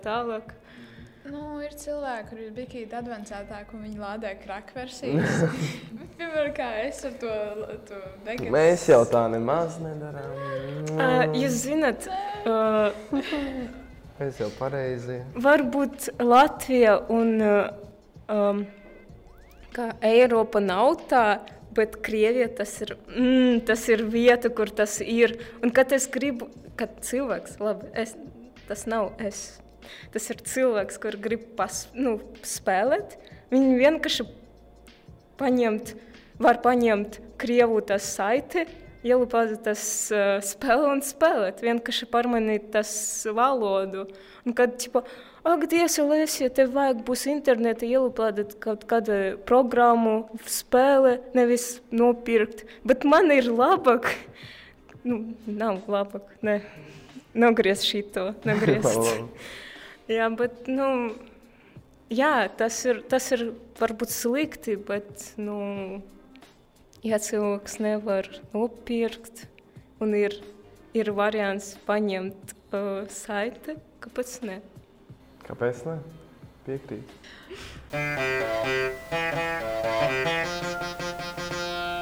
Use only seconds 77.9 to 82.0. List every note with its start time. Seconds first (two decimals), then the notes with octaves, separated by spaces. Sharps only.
77.93 D3
78.17 C3
78.40 A2
78.64 C3
79.12 E3
79.32 D3
79.35 E3
79.60 A2
79.84 A2
80.00 D3
80.07 C3
80.25 E3
80.43 F3
80.62 F3
80.81 F3
80.99 F3
81.19 F3
81.37 F3
81.51 F3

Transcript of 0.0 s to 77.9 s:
tālāk. Nu, ir cilvēki, kuriem ir bijis advancētāk, un viņi lādē krāpju versijas. Bet, piemēram, kā es ar to, to vegetāru. Mēs jau tā nemaz nedarām. Uh, jūs zināt, uh, Mēs jau pareizi. varbūt Latvija un uh, um, kā Eiropa nav tā, bet Krievija tas ir, mm, tas ir vieta, kur tas ir. Un kad es gribu, kad cilvēks, labi, es, tas nav es. Tas ir cilvēks, kurš grib pas, nu, spēlēt. Viņi vienkārši paņemt, var paņemt krievu tas saiti, ielupāt tas uh, spēle un spēlēt. Vienkārši pārmainīt tas valodu. Un kad, tipo, ak, Dievs, Lēs, ja tev vajag būs interneta ielupāt kaut kādu programmu, spēle, nevis nopirkt. Bet man ir labāk. Nu, nav labāk, ne. Nogriez šito, nogriez. Jā, bet, nu, jā, tas ir, tas ir varbūt slikti, bet, nu, ja cilvēks nevar nopirkt un ir, ir variants paņemt uh, saiti, kāpēc ne? Kāpēc ne? Piekrīt.